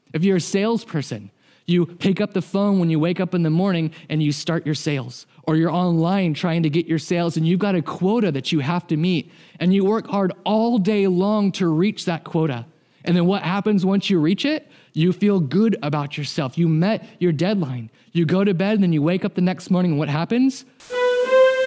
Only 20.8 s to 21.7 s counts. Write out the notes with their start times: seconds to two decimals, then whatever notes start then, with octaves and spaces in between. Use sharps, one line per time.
20.92 B4
21.24 C5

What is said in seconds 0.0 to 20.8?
If you're a salesperson, you pick up the phone when you wake up in the morning and you start your sales. Or you're online trying to get your sales and you've got a quota that you have to meet and you work hard all day long to reach that quota. And then what happens once you reach it? You feel good about yourself. You met your deadline. You go to bed and then you wake up the next morning and what happens?